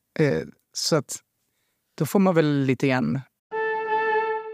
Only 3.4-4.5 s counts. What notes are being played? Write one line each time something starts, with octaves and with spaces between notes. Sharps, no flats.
A4
A4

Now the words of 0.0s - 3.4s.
Eh, så att då får man väl lite grann